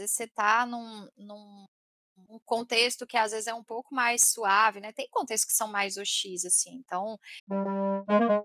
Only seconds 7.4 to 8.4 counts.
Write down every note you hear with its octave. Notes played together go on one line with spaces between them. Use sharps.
G3
G3
G#3
A#3
G#3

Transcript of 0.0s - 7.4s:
vezes você tá num, num um contexto que às vezes é um pouco mais suave, né? Tem contextos que são mais hostis, assim. Então,